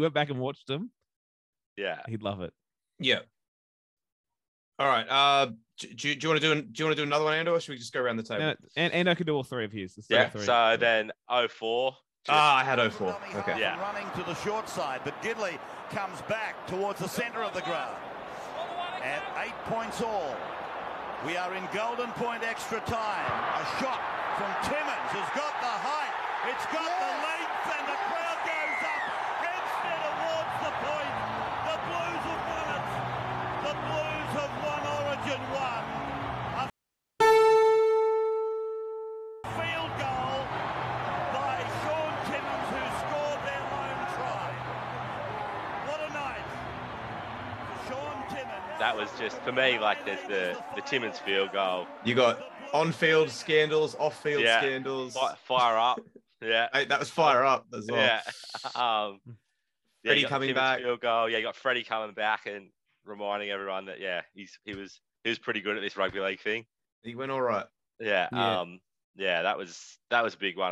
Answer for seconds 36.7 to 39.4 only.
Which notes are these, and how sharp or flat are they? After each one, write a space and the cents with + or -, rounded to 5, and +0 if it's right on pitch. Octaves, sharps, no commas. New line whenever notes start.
A4 +5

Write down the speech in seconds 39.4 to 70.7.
That was just for me. Like there's the the Timmins field goal. You got on-field scandals, off-field Yeah. scandals. Fi- Fire up. Yeah. Hey, that was fire up as well. Yeah. Um, yeah, Freddie you got coming Timmins back. Field goal. Yeah, you got Freddie coming back and reminding everyone that yeah, he's he was he was pretty good at this rugby league thing. He went all right. Yeah. Yeah. Um. Yeah, that was that was a big one.